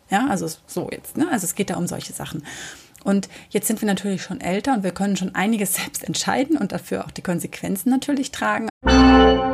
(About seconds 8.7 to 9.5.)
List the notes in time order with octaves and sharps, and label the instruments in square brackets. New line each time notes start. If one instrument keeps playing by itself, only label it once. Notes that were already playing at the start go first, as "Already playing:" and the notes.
[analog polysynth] B1 A4 F#6 [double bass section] C4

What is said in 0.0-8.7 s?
Ja, also so jetzt. Ne? Also es geht da um solche Sachen. Und jetzt sind wir natürlich schon älter und wir können schon einiges selbst entscheiden und dafür auch die Konsequenzen natürlich tragen.